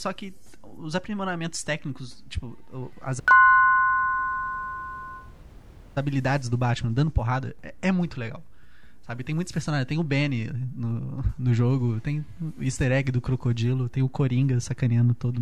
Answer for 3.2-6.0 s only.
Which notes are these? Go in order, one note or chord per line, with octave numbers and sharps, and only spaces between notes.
C6 F#6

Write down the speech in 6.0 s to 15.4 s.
habilidades do Batman dando porrada, é, é muito legal. Sabe, tem muitos personagens. Tem o Benny no, no jogo, tem o easter egg do crocodilo, tem o Coringa sacaneando todo